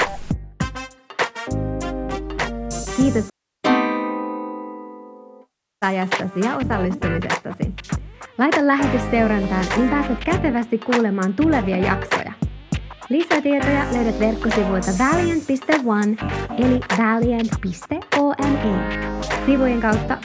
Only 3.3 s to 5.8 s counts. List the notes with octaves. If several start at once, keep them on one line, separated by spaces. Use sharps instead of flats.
A3 B3 C4 D#4 G4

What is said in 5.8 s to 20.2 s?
ajastasi ja osallistumisestasi. Laita lähetys seurantaan, niin pääset kätevästi kuulemaan tulevia jaksoja. Lisätietoja löydät verkkosivuilta valiant.one eli valiant.one. Sivujen kautta